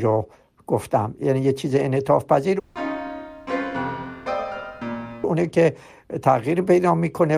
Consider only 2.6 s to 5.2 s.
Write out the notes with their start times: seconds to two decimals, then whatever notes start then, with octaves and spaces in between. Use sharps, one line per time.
2.76 C#4 D#4 F4
3.47 C4 C#4 F4 B4 C5
3.75 F2 C3 F#6
4.26 C5 D5 D#5 G5 D#6 E6
4.52 F6
4.81 A#2